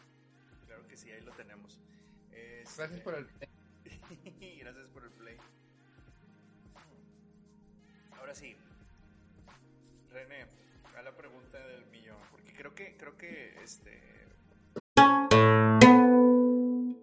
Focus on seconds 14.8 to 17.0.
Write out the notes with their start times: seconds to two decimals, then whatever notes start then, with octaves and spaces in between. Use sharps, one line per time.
14.97 C#4
15.31 A2
15.81 B3